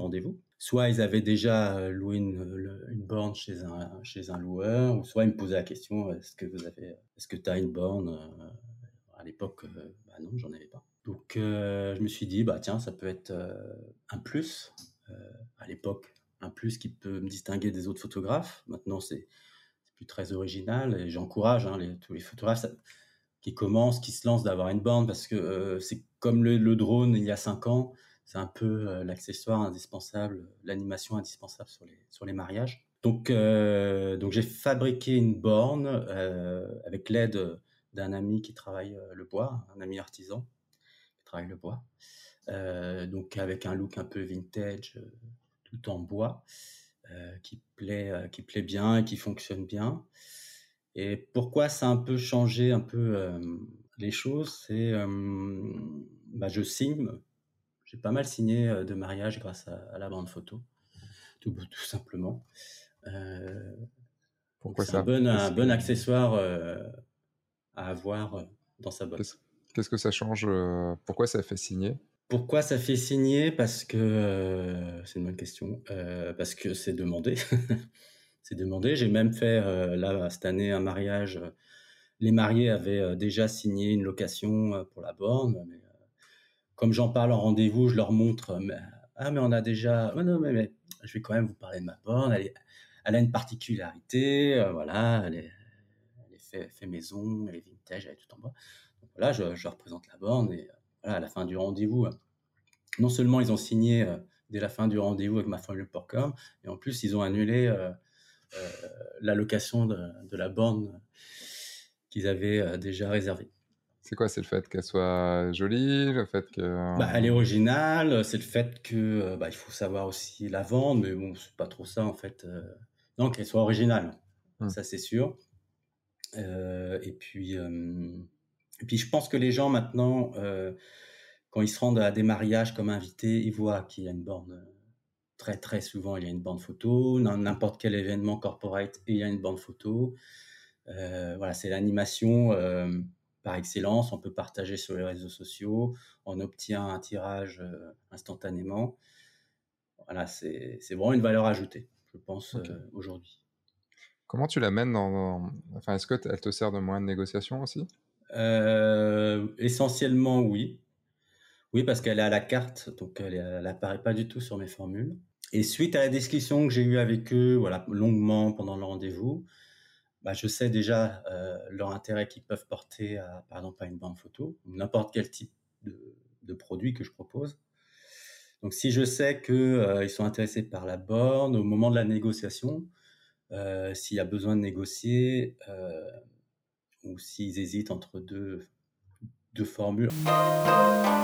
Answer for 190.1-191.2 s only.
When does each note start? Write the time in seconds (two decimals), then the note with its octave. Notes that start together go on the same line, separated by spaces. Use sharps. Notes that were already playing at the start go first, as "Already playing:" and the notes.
Already playing: D#3
190.26 A#3 F4 C5 D#5
190.65 G#3 A#3 F4 C5 D#5
191.04 G3 D4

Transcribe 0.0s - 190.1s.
rendez-vous. Soit ils avaient déjà loué une, une, borne chez un chez un loueur, ou soit ils me posaient la question est-ce que vous avez, est-ce que tu as une borne À l'époque, bah non, j'en avais pas. Donc je me suis dit bah tiens, ça peut être un plus. à l'époque, un plus qui peut me distinguer des autres photographes. Maintenant, c'est plus très original et j'encourage hein, les, tous les photographes qui commencent, qui se lancent d'avoir une borne parce que euh, c'est comme le, drone il y a cinq ans, c'est un peu euh, l'accessoire indispensable, l'animation indispensable sur les sur les mariages. Donc euh, donc j'ai fabriqué une borne avec l'aide d'un ami qui travaille le bois, un ami artisan qui travaille le bois. donc avec un look un peu vintage tout en bois, euh, qui plaît, euh, qui plaît bien et qui fonctionne bien. Et pourquoi ça a un peu changé un peu euh, les choses, c'est bah, je signe, j'ai pas mal signé de mariage grâce à, la bande photo, tout, tout simplement. Pourquoi ça un bon, un bon accessoire à avoir dans sa boîte. Qu'est-ce que ça change Pourquoi ça fait signer? Pourquoi ça fait signer? Parce que euh, c'est une bonne question. Euh, parce que c'est demandé. c'est demandé. J'ai même fait euh, là cette année un mariage. Les mariés avaient déjà signé une location pour la borne. Mais, comme j'en parle en rendez-vous, je leur montre. Mais, ah mais on a déjà. Oh, non mais, mais, je vais quand même vous parler de ma borne. Elle, est, elle a une particularité. voilà, elle est, elle est fait, fait, maison, elle est vintage, elle est tout en bois. Donc voilà, je, je représente la borne et à la fin du rendez-vous, non seulement ils ont signé euh, dès la fin du rendez-vous avec ma com, et en plus ils ont annulé euh, euh, la location de, la borne qu'ils avaient déjà réservée. C'est quoi C'est le fait qu'elle soit jolie, le fait que. Bah, elle est originale. C'est le fait que bah, il faut savoir aussi la vendre, mais bon, c'est pas trop ça en fait. Non, qu'elle soit originale, hmm. ça c'est sûr. et puis, et puis je pense que les gens maintenant, quand ils se rendent à des mariages comme invités, ils voient qu'il y a une borne très très souvent il y a une bande photo, n'importe quel événement corporate il y a une bande photo. Euh, voilà, c'est l'animation euh, par excellence. On peut partager sur les réseaux sociaux, on obtient un tirage euh, instantanément. Voilà, c'est vraiment une valeur ajoutée, je pense aujourd'hui. Comment tu l'amènes dans, Enfin, est-ce que elle te sert de moyen de négociation aussi? Essentiellement, oui. Oui, parce qu'elle est à la carte, donc elle, n'apparaît pas du tout sur mes formules. Et suite à la discussion que j'ai eue avec eux, voilà, longuement pendant le rendez-vous, bah, je sais déjà euh, leur intérêt qu'ils peuvent porter à, par exemple, à une bande photo, n'importe quel type de, de, produit que je propose. Donc, si je sais que euh, ils sont intéressés par la borne au moment de la négociation, euh, s'il y a besoin de négocier, euh, ou s'ils hésitent entre deux deux formules,